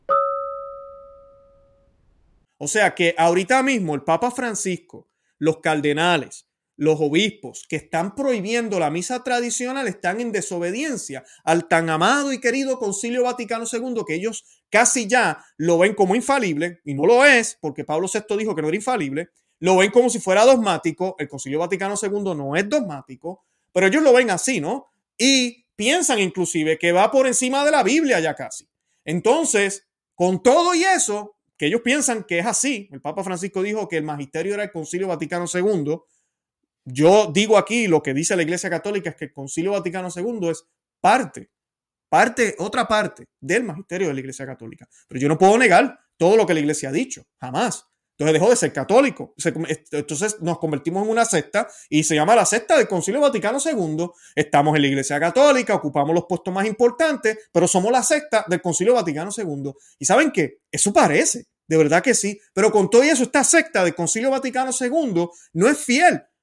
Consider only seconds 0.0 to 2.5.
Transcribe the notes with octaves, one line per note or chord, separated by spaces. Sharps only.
C#5 D#6 E6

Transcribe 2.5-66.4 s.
O sea que ahorita mismo el Papa Francisco, los cardenales, los obispos que están prohibiendo la misa tradicional están en desobediencia al tan amado y querido Concilio Vaticano II que ellos casi ya lo ven como infalible y no lo es porque Pablo VI dijo que no era infalible, lo ven como si fuera dogmático, el Concilio Vaticano II no es dogmático, pero ellos lo ven así, ¿no? Y piensan inclusive que va por encima de la Biblia ya casi. Entonces, con todo y eso, que ellos piensan que es así, el Papa Francisco dijo que el magisterio era el Concilio Vaticano II, yo digo aquí lo que dice la Iglesia Católica es que el Concilio Vaticano II es parte, parte, otra parte del magisterio de la Iglesia Católica. Pero yo no puedo negar todo lo que la Iglesia ha dicho, jamás. Entonces dejó de ser católico. Entonces nos convertimos en una secta y se llama la secta del Concilio Vaticano II. Estamos en la Iglesia Católica, ocupamos los puestos más importantes, pero somos la secta del Concilio Vaticano II. ¿Y saben qué? Eso parece, de verdad que sí. Pero con todo eso, esta secta del Concilio Vaticano II no es fiel